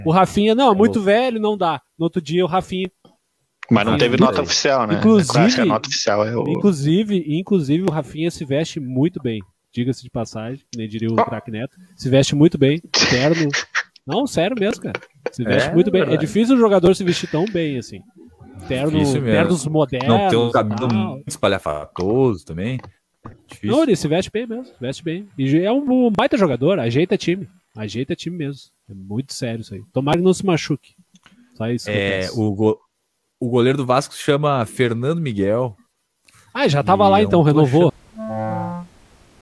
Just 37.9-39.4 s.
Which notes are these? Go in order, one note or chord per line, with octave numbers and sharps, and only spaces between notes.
A3
A2
F3